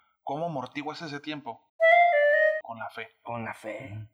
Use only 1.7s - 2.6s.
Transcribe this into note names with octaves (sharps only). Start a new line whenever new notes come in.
E5
F5
D5
D#5